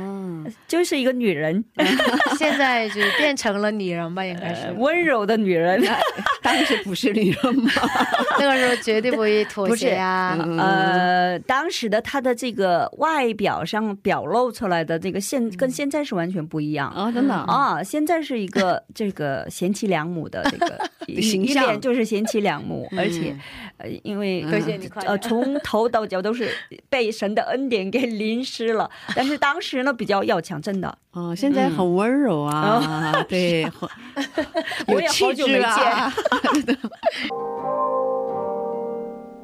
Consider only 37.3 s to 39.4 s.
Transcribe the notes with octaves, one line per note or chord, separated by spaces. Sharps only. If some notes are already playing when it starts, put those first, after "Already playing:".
Already playing: C3 D#3 G#3 C4
D#4
C3 D#3 G#3 C4 D5
G#2 D#3 G3 A#3
F5